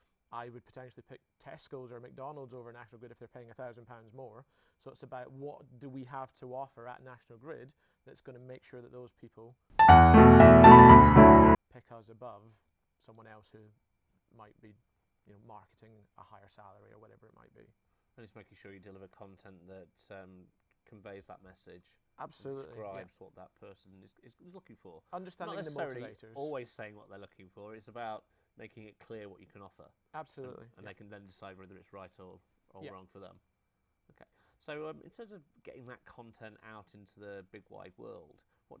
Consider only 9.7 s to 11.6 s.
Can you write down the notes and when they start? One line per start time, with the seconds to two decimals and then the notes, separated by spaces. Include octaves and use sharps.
9.79 A5
9.88 E2 F#5
10.14 B2 A3
10.40 E2 E5
10.64 B2 A3 A5
10.71 B5
10.79 A5
10.89 D2 B5
11.16 D3 F#3 A3 E4